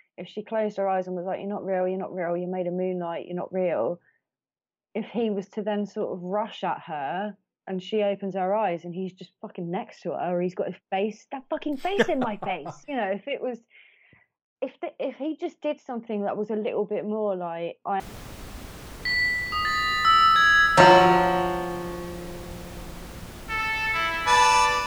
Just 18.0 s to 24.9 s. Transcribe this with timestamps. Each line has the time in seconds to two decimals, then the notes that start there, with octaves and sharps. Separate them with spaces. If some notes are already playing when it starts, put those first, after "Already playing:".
19.05 B6
19.52 D#6
19.65 A6
20.05 E6
20.36 G#6
20.77 F3 F#3 F#4
23.49 A4
23.94 E4
24.27 B4 D5 A5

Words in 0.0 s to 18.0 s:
if she closed her eyes and was like you're not real you're not real you're made of moonlight you're not real if he was to then sort of rush at her and she opens her eyes and he's just fucking next to her or he's got his face that fucking face in my face you know if it was if the, if he just did something that was a little bit more like I